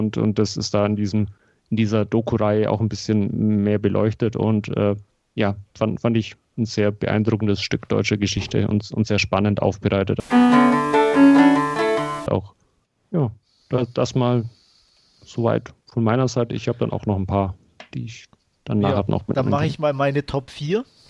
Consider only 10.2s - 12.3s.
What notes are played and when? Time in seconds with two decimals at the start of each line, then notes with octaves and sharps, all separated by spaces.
10.31 F#2 B3
10.52 D3 A3 C#4
10.72 D3
10.93 A3 D4 A4
11.14 F#2 C#4
11.35 E3 B3 D4 F#4
11.55 D3
11.76 A3 E4 A4
11.97 D3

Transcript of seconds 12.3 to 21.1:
auch. Ja, das, das mal soweit von meiner Seite. Ich habe dann auch noch ein paar, die ich dann nachher ja, noch mit. Dann mache ich mal meine Top 4.